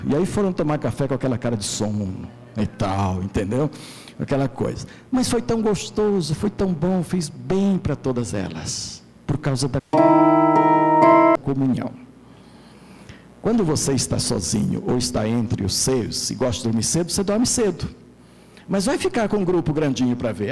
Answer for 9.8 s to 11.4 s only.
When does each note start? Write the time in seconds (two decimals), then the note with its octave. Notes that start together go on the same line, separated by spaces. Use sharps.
9.93 D#3 E4
10.56 A#4
11.02 E4 C6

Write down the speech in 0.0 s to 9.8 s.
E aí foram tomar café com aquela cara de sono e tal, entendeu? Aquela coisa. Mas foi tão gostoso, foi tão bom, fez bem para todas elas, por causa da